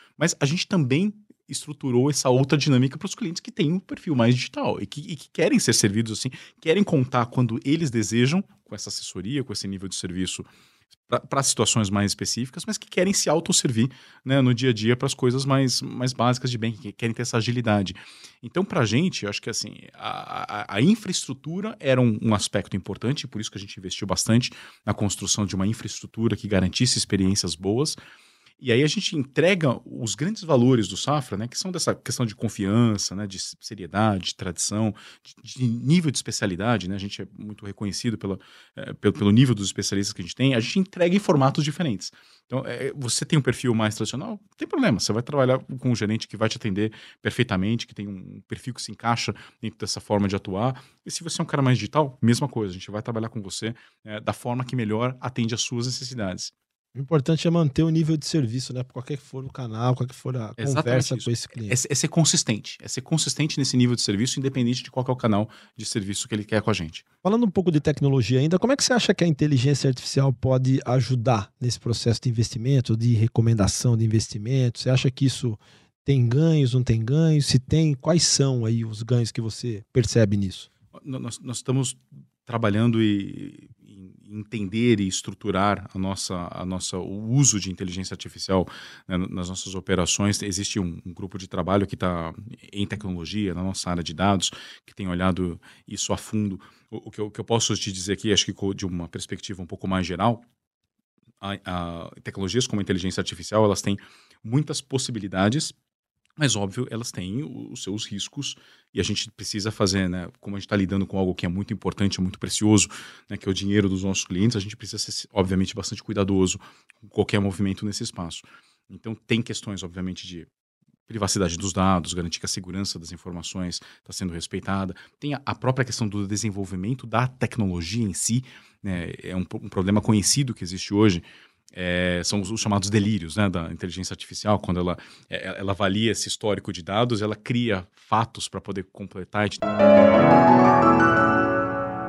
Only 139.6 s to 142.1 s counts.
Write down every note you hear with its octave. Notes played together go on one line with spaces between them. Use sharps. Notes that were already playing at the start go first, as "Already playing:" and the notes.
G#2 E5
G#3 C#4 D5
D5
F#2 C#5
C#3 E3 B3 E4 E5
B2 G#5
F#3 B3 A5
C#6
E2 D6
B2 A3 E4 E6
A2 F#6
F#3 C#4 E6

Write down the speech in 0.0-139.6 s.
Mas a gente também estruturou essa outra dinâmica para os clientes que têm um perfil mais digital e que, e que, querem ser servidos assim, querem contar quando eles desejam com essa assessoria, com esse nível de serviço para situações mais específicas, mas que querem se autosservir né, no dia a dia para as coisas mais, mais básicas de bem, que querem ter essa agilidade. Então, para a gente, acho que assim, a, a, a infraestrutura era um, um, aspecto importante, por isso que a gente investiu bastante na construção de uma infraestrutura que garantisse experiências boas. E aí a gente entrega os grandes valores do Safra, né, que são dessa questão de confiança, né, de seriedade, de tradição, de, de nível de especialidade, né, a gente é muito reconhecido pela, é, pelo, pelo, nível dos especialistas que a gente tem, a gente entrega em formatos diferentes. Então, é, você tem um perfil mais tradicional, não tem problema, você vai trabalhar com um gerente que vai te atender perfeitamente, que tem um perfil que se encaixa dentro dessa forma de atuar. E se você é um cara mais digital, mesma coisa, a gente vai trabalhar com você é, da forma que melhor atende às suas necessidades. O importante é manter o nível de serviço, né? Qualquer que for o canal, qualquer que for a Exatamente conversa isso. com esse cliente. É, é, ser consistente. É ser consistente nesse nível de serviço, independente de qual é o canal de serviço que ele quer com a gente. Falando um pouco de tecnologia ainda, como é que você acha que a inteligência artificial pode ajudar nesse processo de investimento, de recomendação de investimento? Você acha que isso tem ganhos, não tem ganhos? Se tem, quais são aí os ganhos que você percebe nisso? Nós, nós estamos trabalhando e entender e estruturar a nossa, a nossa, o uso de inteligência artificial né, nas nossas operações. Existe um, um grupo de trabalho que está em tecnologia, na nossa área de dados, que tem olhado isso a fundo. O, o, que, eu, o que eu posso te dizer aqui, acho que de uma perspectiva um pouco mais geral, a, a, tecnologias como a inteligência artificial, elas têm muitas possibilidades mas, óbvio, elas têm os seus riscos e a gente precisa fazer, né? Como a gente está lidando com algo que é muito importante, muito precioso, né, que é o dinheiro dos nossos clientes, a gente precisa ser, obviamente, bastante cuidadoso com qualquer movimento nesse espaço. Então, tem questões, obviamente, de privacidade dos dados, garantir que a segurança das informações está sendo respeitada. Tem a, própria questão do desenvolvimento da tecnologia em si, né? é um, um problema conhecido que existe hoje. É, são os, os, chamados delírios né, da inteligência artificial, quando ela, é, ela avalia esse histórico de dados, ela cria fatos para poder completar e te